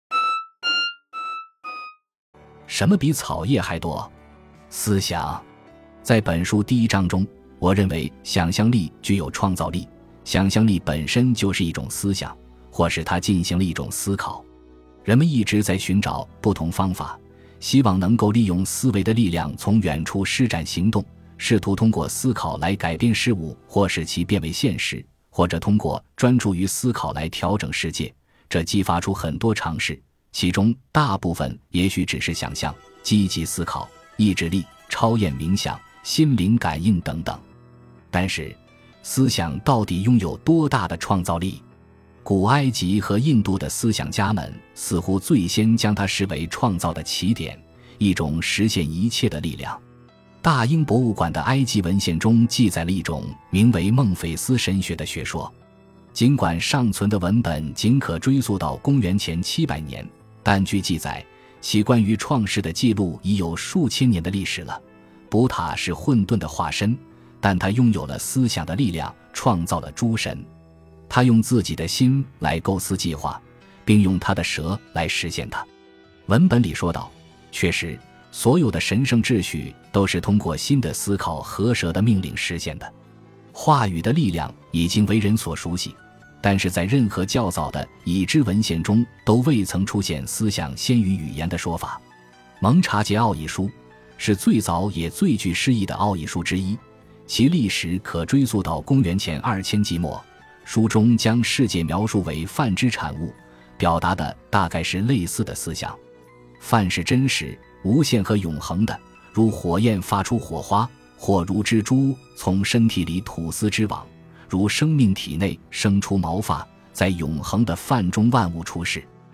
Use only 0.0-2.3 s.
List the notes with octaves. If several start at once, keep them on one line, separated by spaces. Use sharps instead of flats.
E6
F6
E6
D#6